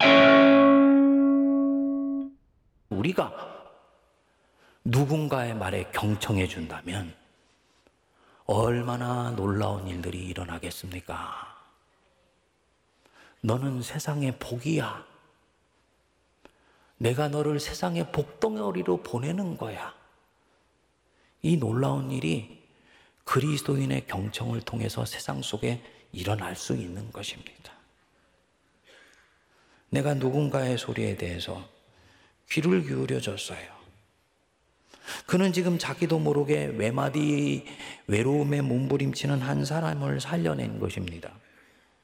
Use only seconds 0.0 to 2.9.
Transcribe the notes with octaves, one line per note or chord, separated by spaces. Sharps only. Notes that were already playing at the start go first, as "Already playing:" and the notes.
C#4 C#5 D#5 E5 G5 G#5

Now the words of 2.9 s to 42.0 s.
우리가 누군가의 말에 경청해 준다면 얼마나 놀라운 일들이 일어나겠습니까? 너는 세상의 복이야. 내가 너를 세상의 복덩어리로 보내는 거야. 이 놀라운 일이 그리스도인의 경청을 통해서 세상 속에 일어날 수 있는 것입니다. 내가 누군가의 소리에 대해서 귀를 기울여 줬어요. 그는 지금 자기도 모르게 외마디 외로움에 몸부림치는 한 사람을 살려낸 것입니다.